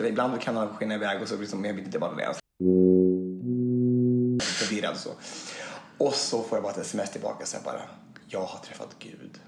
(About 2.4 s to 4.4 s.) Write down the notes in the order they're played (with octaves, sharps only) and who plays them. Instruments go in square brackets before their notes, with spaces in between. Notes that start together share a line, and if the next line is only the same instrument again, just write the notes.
[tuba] F#2
B2